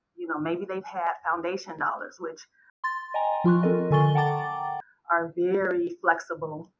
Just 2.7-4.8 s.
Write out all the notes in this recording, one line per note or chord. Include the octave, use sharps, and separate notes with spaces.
C6 A6
D#5 G5 G#5 A#5
F3 F4 C6 C#6 F#6
C4 A4 A#4 D#5
D3 A4 G#5 C#6 A6 G7
F#5 G5 A5 A#5 D6 A6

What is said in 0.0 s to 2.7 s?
You know, maybe they've had foundation dollars, which